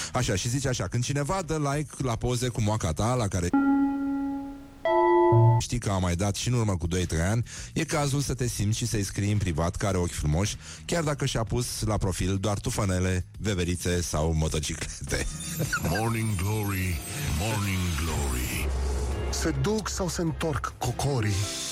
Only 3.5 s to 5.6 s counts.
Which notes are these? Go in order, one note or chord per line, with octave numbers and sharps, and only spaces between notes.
C#4
F4 E5 A5 B5
A#2